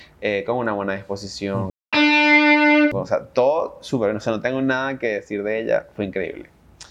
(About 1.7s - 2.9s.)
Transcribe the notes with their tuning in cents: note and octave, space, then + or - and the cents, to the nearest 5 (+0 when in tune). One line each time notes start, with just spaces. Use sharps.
D4 +25